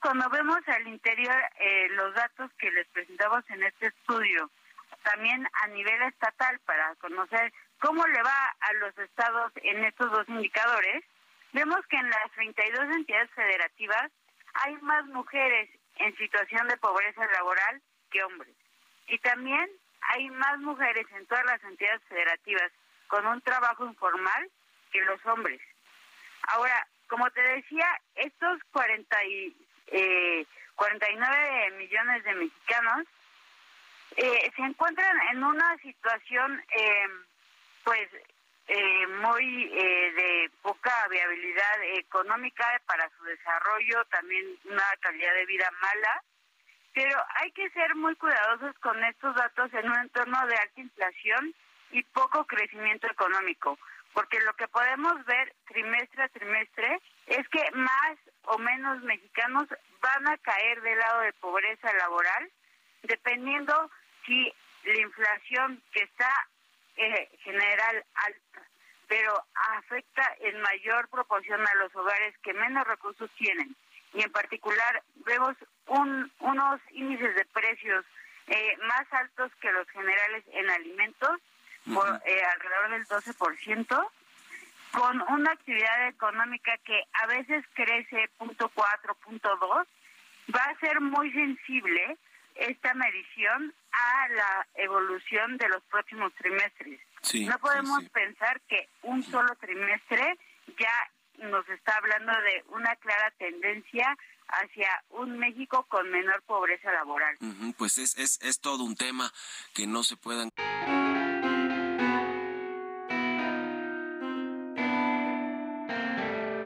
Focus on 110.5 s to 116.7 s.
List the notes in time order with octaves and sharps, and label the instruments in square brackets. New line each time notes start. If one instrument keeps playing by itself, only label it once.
[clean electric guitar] G#4 A#4
F4
[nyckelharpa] C#4 [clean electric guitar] E4 F#4
[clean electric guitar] G#4
F4 G4
[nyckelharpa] C4 [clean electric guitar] F4 G4
[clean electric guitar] F4 G4
[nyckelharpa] B3 [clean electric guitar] F#4 G#4
[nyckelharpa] B3 [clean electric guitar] E4 F#4
[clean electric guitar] D#4 F4
[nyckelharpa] C4
[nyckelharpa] B3 [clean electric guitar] D4 E4
[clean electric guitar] A#3 C4
G3 A3